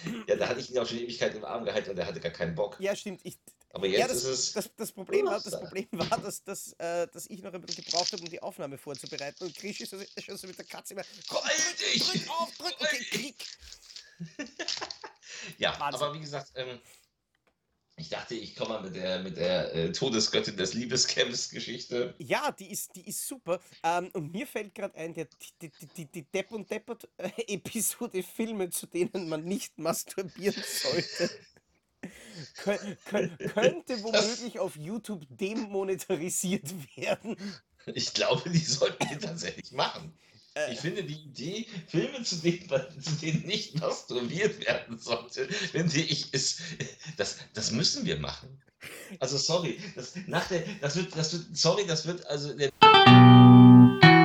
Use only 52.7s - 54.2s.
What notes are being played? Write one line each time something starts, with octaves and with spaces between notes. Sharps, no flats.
A4
G4
B1 B2 G4
E3 F#4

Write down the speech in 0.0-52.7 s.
Ja, da hatte ich ihn auch schon Ewigkeit im Arm gehalten und er hatte gar keinen Bock. Ja, stimmt. Ich, Aber jetzt ja, das, ist es. das, das, Problem war, das. Problem war, dass, dass, äh, dass ich noch ein bisschen gebraucht habe, um die Aufnahme vorzubereiten. Und Krisch ist also schon so mit der Katze immer. Komm, Halt dich! drück auf, drück. Okay, Halt klick. Ja, Wahnsinn. aber wie gesagt, ähm, ich dachte, ich komme mal mit der, mit der äh, Todesgöttin des Liebescamps-Geschichte. Ja, die ist, die ist super. Ähm, und mir fällt gerade ein, der, die, die, die, die Depp und Deppert-Episode Filme, zu denen man nicht masturbieren sollte, kö kö könnte womöglich auf YouTube demonetarisiert werden. Ich glaube, die sollten wir tatsächlich machen. Äh. Ich finde die Idee, Filme, zu man- zu denen nicht masturbiert werden sollte, finde ich, ist, das, das müssen wir machen. Also sorry, das, nach der, das wird, das wird, sorry, das wird also in der